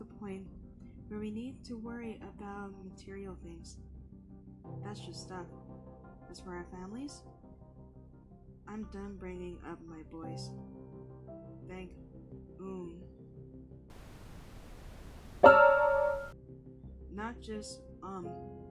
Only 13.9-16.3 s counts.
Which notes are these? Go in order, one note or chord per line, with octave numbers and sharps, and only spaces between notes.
C#5 D5 A5 A#5 E6 F6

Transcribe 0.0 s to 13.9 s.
the point where we need to worry about material things. That's just stuff. As for our families, I'm done bringing up my boys. Thank um.